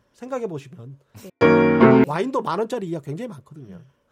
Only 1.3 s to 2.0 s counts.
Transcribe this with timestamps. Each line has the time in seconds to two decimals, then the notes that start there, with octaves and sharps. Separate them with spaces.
1.41 F#2 D#3 A#3 C#4 A#4
1.80 C3 F#3 A3 C4